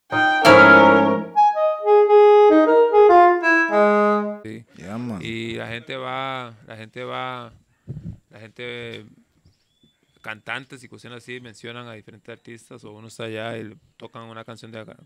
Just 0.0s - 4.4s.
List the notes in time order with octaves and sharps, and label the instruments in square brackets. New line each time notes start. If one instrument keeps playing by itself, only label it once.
[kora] D#4 F4 [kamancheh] G5
[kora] G#2 F3 A3 [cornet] C#4 [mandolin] E4 F6 [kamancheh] A#4
[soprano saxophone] G#5
D#5
G#4
G#4
D#4
A#4
G#4
F4
[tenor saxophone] E4
G#3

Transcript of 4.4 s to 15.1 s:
sí. Yeah, man. Y la gente va, la gente va la gente, cantantes y cuestiones así, mencionan a diferentes artistas o uno está allá y le tocan una canción de acá.